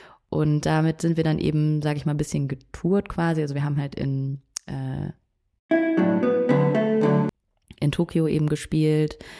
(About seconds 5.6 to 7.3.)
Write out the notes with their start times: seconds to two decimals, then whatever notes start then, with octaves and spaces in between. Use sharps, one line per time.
5.71 E4
5.97 B1 A2 F#3 D4
6.23 B3
6.49 D2 D3 F#3 B3
6.75 A3
7.01 D2 D3 F#3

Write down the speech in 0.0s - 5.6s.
Und damit sind wir dann eben, sage ich mal, ein bisschen getourt quasi. Also wir haben halt in äh,